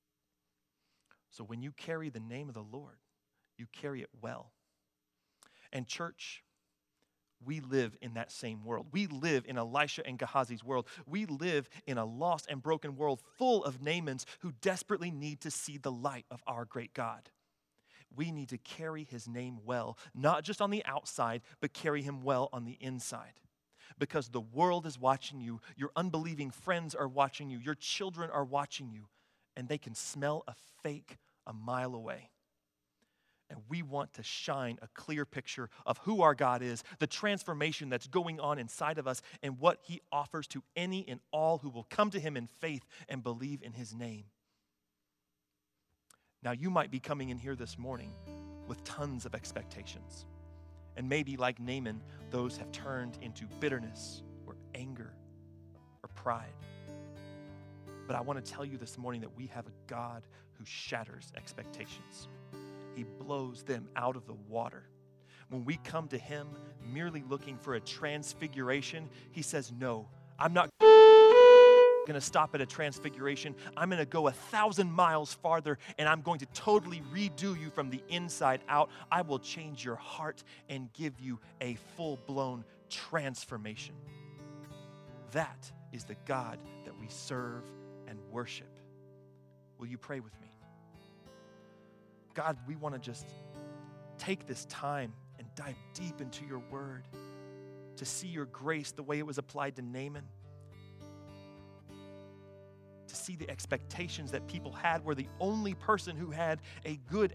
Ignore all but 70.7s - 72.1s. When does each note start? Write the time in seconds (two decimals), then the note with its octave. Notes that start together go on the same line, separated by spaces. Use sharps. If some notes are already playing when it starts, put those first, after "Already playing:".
70.82 A4
71.33 B4